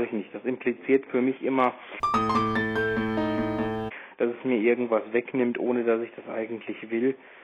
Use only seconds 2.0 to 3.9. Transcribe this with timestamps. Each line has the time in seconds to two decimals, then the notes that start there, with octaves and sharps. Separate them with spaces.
2.03 D6
2.14 A2 D#6
2.29 C6
2.35 A2 D6
2.55 A2 A6
2.76 A3 G6
2.97 A2
3.17 D#4
3.38 A2
3.58 A2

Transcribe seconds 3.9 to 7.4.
dass es mir irgendwas wegnimmt, ohne dass ich das eigentlich will.